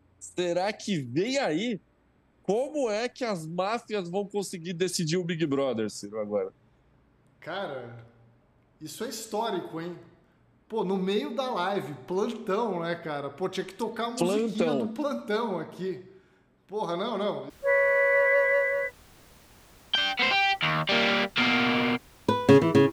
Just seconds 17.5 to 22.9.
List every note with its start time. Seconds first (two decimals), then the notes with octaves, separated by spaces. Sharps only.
17.63 B4 C#5
19.95 D4 G5
20.19 B3 C5
20.31 G4
20.62 D#2
20.89 G3 A#3
21.39 B2 A#3
22.28 B4
22.49 C#3
22.62 E3
22.75 C#3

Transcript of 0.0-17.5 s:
Será que vem aí? Como é que as máfias vão conseguir decidir o Big Brother, Ciro, agora? Cara, isso é histórico, hein? Pô, no meio da live, plantão, né, cara? Pô, tinha que tocar a musiquinha plantão. do plantão aqui. Porra, não, não.